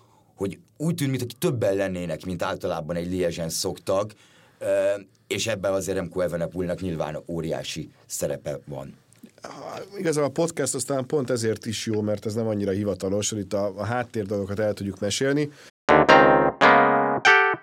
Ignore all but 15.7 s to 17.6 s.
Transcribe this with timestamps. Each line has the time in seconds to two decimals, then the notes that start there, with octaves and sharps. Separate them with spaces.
15.89 D#2 D3
16.09 C#2 D#3 C4 A#5
16.61 C#3 G#3 A#3 B3
17.25 G4 A4 F#5 G5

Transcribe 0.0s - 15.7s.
hogy úgy tűnt, mintha többen lennének, mint általában egy Liezsen szoktak, és ebben azért Remco Evenepulnak nyilván óriási szerepe van. Igazából a podcast aztán pont ezért is jó, mert ez nem annyira hivatalos, hogy itt a, a háttér dolgokat el tudjuk mesélni.